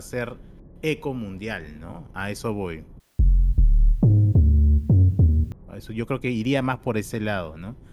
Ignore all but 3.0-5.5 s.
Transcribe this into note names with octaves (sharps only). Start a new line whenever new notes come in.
F1
D1
G#2
D2
F#2
D#2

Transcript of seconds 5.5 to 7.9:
A eso yo creo que iría más por ese lado, ¿no?